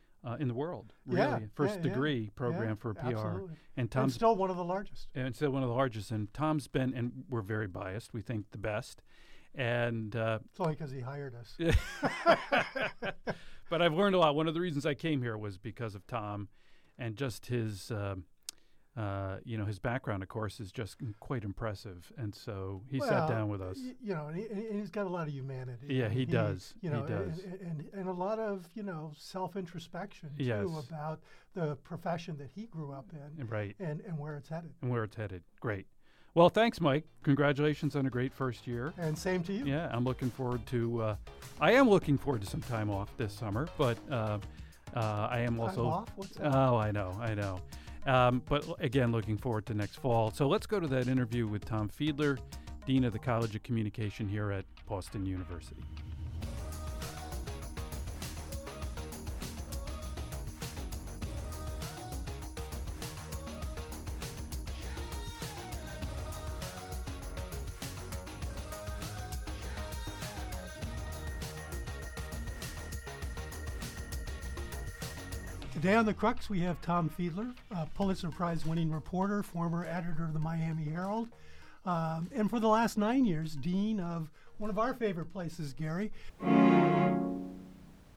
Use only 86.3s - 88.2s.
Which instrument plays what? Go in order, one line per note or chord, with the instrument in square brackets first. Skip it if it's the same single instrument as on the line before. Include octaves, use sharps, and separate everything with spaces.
[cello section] D#3 F#3 A3 C#4 F4